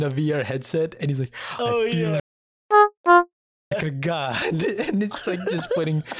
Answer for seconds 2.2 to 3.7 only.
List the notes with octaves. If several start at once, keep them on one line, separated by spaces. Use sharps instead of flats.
G#4
F4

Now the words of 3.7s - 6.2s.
like a god," and it's like just putting